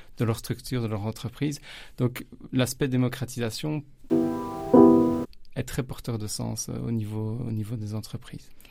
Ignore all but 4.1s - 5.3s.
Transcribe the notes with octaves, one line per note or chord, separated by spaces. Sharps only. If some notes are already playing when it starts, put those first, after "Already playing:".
Already playing: B3 E4 G4
B3 E4 G4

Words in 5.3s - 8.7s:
est très porteur de sens euh, au niveau des entreprises.